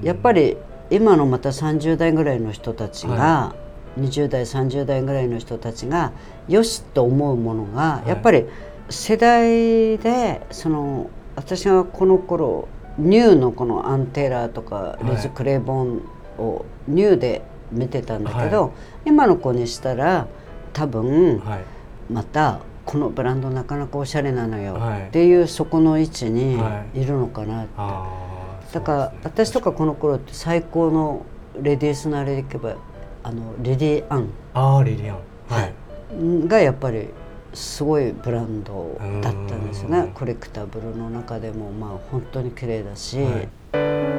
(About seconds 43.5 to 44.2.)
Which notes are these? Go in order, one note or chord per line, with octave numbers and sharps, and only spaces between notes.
D3 B4 D5
C#4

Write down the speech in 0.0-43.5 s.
やっぱり 今のまた30代ぐらいの人たちが、は 20代30代ぐらいの人たちが よしと思うものが、い。やっぱり世代でその私がこの頃ニューのこのアンテラーとかい。レズ・クレイボンをニューで見てたんだけど、は今の子にしたら多分、はい。またこのブランドなかなかおしゃれなのよ、はい。っていうそこの位置にはい。いるのかなって、あーだから、私とかこの頃って最高のレディースのあれでいけばあのレディアン。ああリリアン。はい。がやっぱりすごいブランドだったんですようん。ねコレクタブルの中でもまあ本当に綺麗だし、はい。